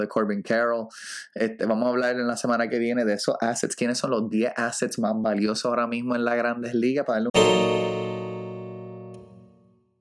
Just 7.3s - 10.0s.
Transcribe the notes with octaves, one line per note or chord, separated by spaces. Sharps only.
A#2 F#3 D#4 A4 C6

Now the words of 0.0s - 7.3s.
de Corbin Carroll. Este, vamos a hablar en la semana que viene de esos assets. ¿Quiénes son los 10 assets más valiosos ahora mismo en las grandes ligas? Para darle